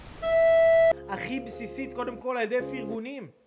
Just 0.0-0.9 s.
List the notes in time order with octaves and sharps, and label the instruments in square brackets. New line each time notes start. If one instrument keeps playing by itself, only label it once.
[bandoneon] E5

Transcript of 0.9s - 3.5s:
הכי בסיסית, קודם כל על ידי פרגונים,